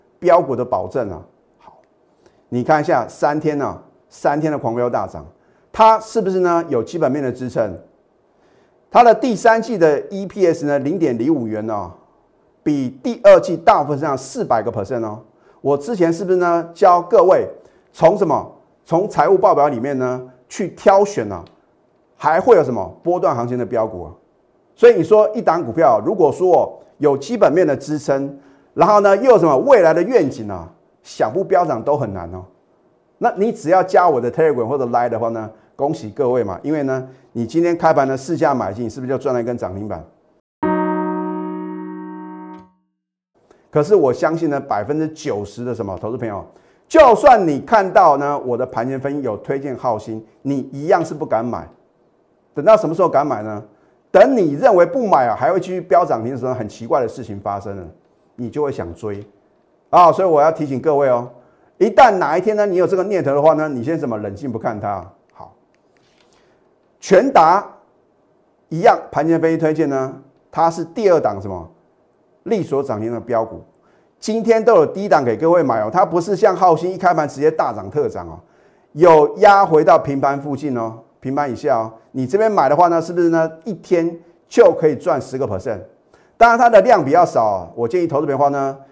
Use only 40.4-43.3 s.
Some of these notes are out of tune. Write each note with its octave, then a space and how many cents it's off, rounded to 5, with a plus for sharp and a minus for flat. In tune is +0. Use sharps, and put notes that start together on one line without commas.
F#3 -5 D#4 +0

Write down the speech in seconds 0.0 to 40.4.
标股的保证啊。好你看一下三天呢，三天的狂飙大涨，它是不是呢有基本面的支撑？它的第三季的 EPS 呢零点零五元呢，比第二季大幅上四百个 percent 哦。我之前是不是呢教各位从什么从财务报表里面呢去挑选呢？还会有什么波段行情的标股啊？所以你说一档股票如果说有基本面的支撑，然后呢又有什么未来的愿景呢？想不飙涨都很难哦，那你只要加我的 Telegram 或者 Line 的话呢，恭喜各位嘛，因为呢，你今天开盘的市价买进，是不是就赚了一根涨停板？